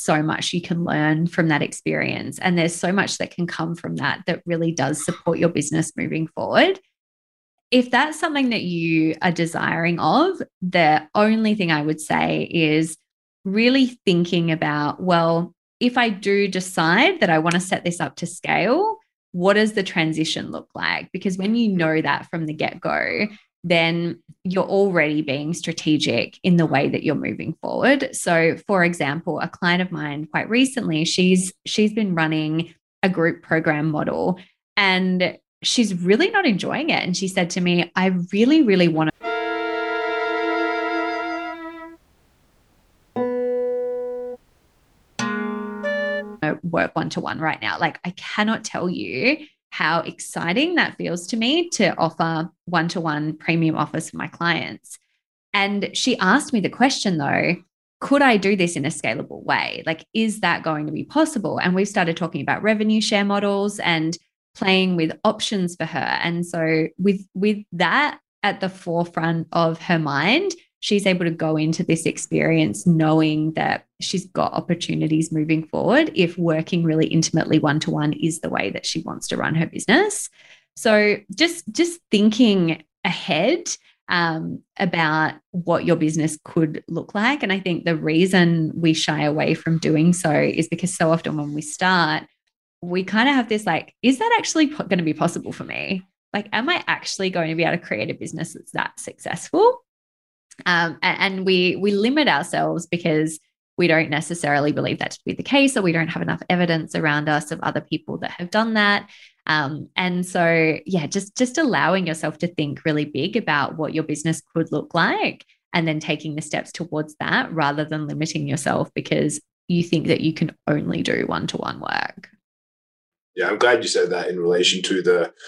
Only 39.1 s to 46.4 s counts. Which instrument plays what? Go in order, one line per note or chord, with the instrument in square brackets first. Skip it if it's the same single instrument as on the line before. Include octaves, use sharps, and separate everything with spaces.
[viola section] E4 [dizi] A4 [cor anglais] A#4 [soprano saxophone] F5
[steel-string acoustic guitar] B3
[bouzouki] G#3 A#3
[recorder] D5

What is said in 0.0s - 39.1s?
so much you can learn from that experience and there's so much that can come from that that really does support your business moving forward. If that's something that you are desiring of, the only thing I would say is really thinking about, well, if I do decide that I want to set this up to scale, what does the transition look like? Because when you know that from the get go, then you're already being strategic in the way that you're moving forward. So, for example, a client of mine quite recently, she's she's been running a group program model and she's really not enjoying it and she said to me, "I really really want